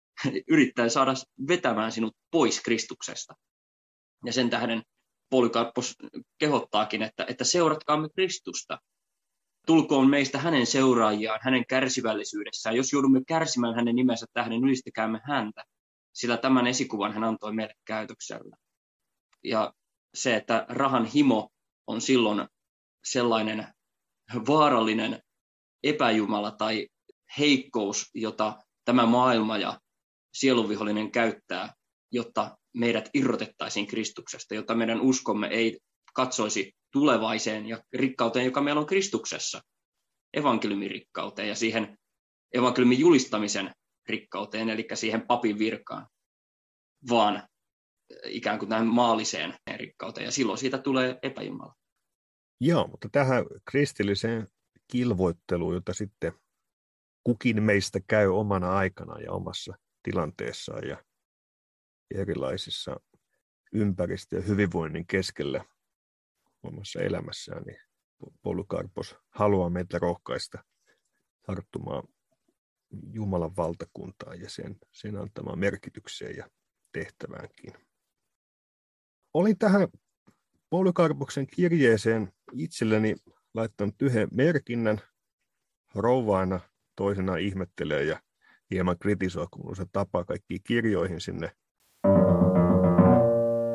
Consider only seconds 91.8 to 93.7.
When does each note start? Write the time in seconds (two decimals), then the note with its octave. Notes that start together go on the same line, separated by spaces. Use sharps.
92.04 G2
92.16 F#2
92.27 F2
92.41 F#2
92.55 F2
92.70 F#2
92.84 F2
92.98 F#2
93.05 B2
93.12 A#2